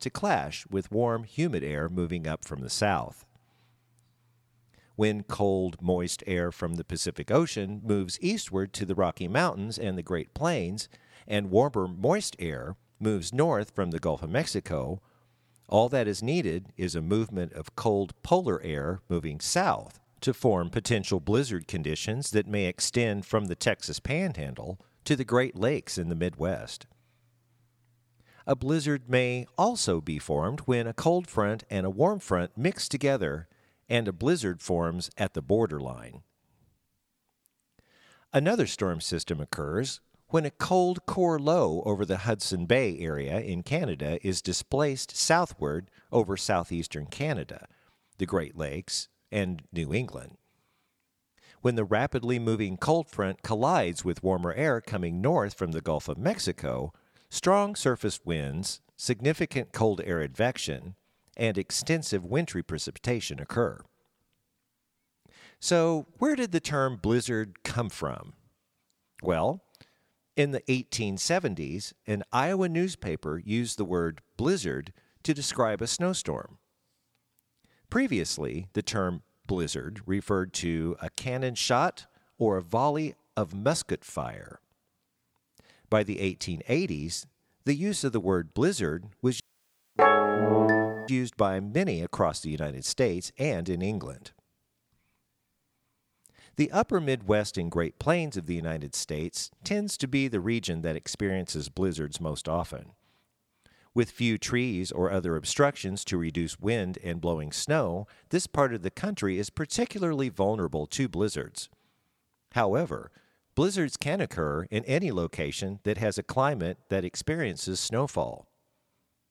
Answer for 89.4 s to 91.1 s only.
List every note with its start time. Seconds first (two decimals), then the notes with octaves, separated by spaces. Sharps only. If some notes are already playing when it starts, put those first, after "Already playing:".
89.99 G#2 A4 C#5 F#5 G#5
90.36 A2
90.69 A6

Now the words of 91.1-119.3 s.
used by many across the United States and in England. The upper Midwest and Great Plains of the United States tends to be the region that experiences blizzards most often. With few trees or other obstructions to reduce wind and blowing snow, this part of the country is particularly vulnerable to blizzards. However, blizzards can occur in any location that has a climate that experiences snowfall.